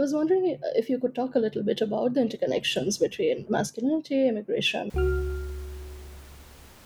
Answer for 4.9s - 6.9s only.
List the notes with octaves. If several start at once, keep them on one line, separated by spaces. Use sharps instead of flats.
C#2 F#4 F6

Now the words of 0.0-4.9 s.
was wondering if you could talk a little bit about the interconnections between masculinity, immigration,